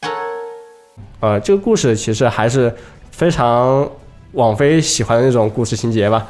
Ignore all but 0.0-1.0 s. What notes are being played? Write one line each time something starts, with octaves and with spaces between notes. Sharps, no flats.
A4 A#4 C#5 F#5 G#5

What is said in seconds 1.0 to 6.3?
呃，这个故事其实还是非常网飞喜欢的那种故事情节吧。